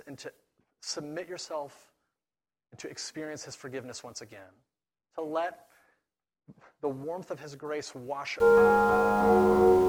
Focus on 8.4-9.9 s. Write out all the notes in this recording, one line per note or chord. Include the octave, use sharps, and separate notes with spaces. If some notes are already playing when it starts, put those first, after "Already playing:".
Already playing: G#3 A#4 C#5
G#2 G#4
G#2
F#2
F#2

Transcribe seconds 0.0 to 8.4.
and to submit yourself and to experience his forgiveness once again. To let the warmth of his grace wash